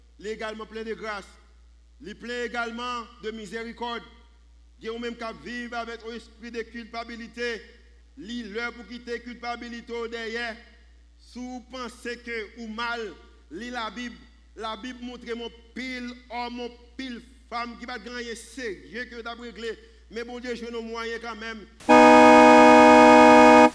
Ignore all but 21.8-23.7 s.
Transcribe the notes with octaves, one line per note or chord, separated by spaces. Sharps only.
B3 D#4 G#5